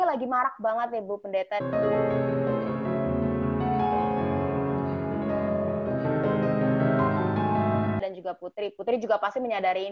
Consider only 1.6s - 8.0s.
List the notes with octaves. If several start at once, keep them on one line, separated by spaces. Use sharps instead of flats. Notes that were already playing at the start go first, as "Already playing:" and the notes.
Already playing: C3 E3 C5 C#5
A3 D#5
G#4
C3 A4
C3 C#5
E3 C#5
A3 C5
C#3 C#5
F#3 E5
E2
A3
C#3
A3 F#5
C#3 G#5
C5
E3 C#5
F#2
A3
C#3
F#2
E3
G#3
C#5
F#2 D#5
F#2 D#5
E3
C3 D#5
D#3 A4
G#3 C5
C3 D#5
C3 C#5
D#3 E5
G#2 C6
F#3 A5
A3 G#5
G#2 E5
G#2
E5